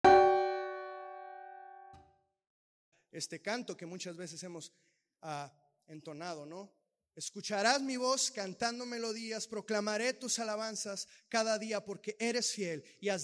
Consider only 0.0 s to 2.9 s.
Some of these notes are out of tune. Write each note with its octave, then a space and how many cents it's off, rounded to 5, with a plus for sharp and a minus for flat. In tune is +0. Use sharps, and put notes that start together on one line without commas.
F#4 +15 D5 +0 G5 +0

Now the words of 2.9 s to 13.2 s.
este canto que muchas veces hemos ah, entonado, ¿no? Escucharás mi voz cantando melodías, proclamaré tus alabanzas cada día porque eres fiel y has